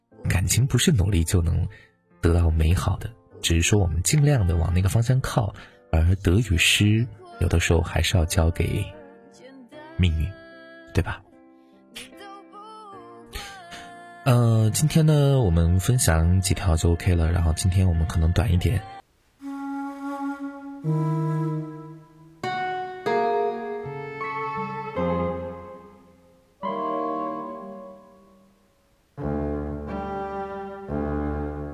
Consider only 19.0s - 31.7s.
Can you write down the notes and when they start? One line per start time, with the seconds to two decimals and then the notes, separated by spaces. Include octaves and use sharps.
19.41 C#4
20.83 D#3 E4
22.43 F#4 F#5
23.06 A#3 G#4
23.85 C#3 A4
24.21 C#6 B6
24.57 G3
24.96 F2 G#4 C5
26.63 D#3 G3 A#3 E4 C#5 B5 C6
29.18 D2
29.87 G3
30.88 D2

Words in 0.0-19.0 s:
感情不是努力就能得到美好的，只是说我们尽量的往那个方向靠，而得与失有的时候还是要交给命运，对吧？呃，今天呢，我们分享几条就 OK 了。然后今天我们可能短一点。